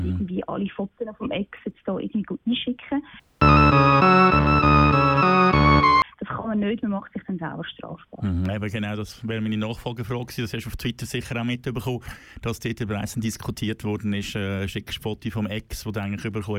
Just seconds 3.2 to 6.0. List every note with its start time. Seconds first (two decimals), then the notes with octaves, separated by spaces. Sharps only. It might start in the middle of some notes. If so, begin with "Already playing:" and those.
3.41 D2 E6
3.49 D#6
3.57 E6
3.72 C#3 D#6
4.02 F#3 E6
4.32 D2 E6
4.47 E6
4.63 D2 D#6
4.92 C#3 E6
5.17 E6
5.22 F#3 D#6
5.53 D2 C#6
5.83 C6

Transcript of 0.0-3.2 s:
irgendwie alle Fotos vom Ex jetzt da irgendwie gut einschicken.